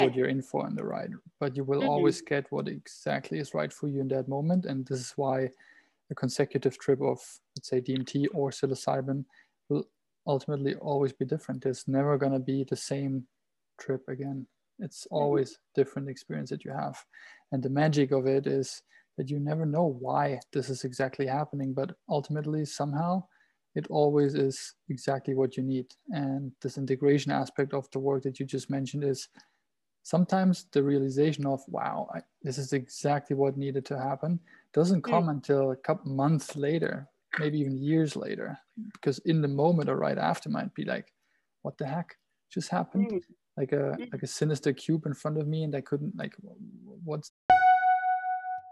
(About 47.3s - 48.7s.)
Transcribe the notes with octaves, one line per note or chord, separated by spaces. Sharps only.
F#5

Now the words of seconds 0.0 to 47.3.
what you're in for in the ride, but you will mm-hmm. always get what exactly is right for you in that moment. And this is why a consecutive trip of let's say DMT or psilocybin will ultimately always be different. There's never going to be the same trip again. It's mm-hmm. always mm-hmm. different experience that you have. And the magic of it is that you never know why this is exactly happening, but ultimately somehow it always is exactly what you need. And this integration aspect of the work that you just mentioned is sometimes the realization of wow I, this is exactly what needed to happen doesn't come mm. until a couple months later maybe even years later because in the moment or right after might be like what the heck just happened mm. like a mm. like a sinister cube in front of me and i couldn't like what's